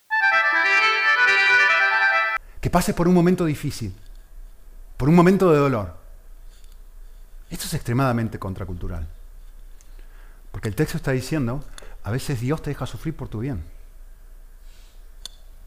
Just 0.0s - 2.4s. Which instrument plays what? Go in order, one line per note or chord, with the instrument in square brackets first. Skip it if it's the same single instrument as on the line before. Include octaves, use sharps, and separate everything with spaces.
[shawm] A5
G5
E5
D5
E4
G4
A4
D5
B4
G4
G4
B4
D5
E5
G5
A5
G5
E5